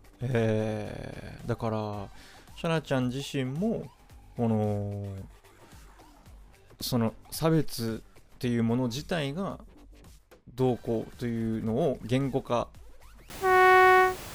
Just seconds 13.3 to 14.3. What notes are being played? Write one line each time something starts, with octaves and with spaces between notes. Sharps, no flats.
F#4